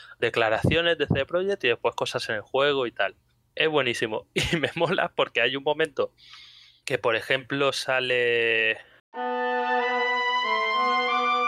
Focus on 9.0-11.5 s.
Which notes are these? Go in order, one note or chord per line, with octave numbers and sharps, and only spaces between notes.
B3 A5
B5
A3 C6
B3
B3 D6